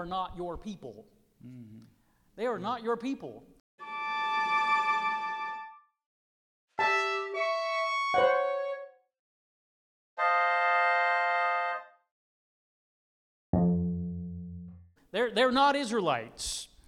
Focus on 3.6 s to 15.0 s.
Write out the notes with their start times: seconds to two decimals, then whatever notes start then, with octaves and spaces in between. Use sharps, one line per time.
3.84 A5 D6
6.79 G4 E5 A5
7.35 E5 C#6
8.14 C5 C#5 F#5
10.18 C5 D#5 F5 A5
13.53 F2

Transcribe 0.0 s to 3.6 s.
not your people. Mm-hmm. They are not your people.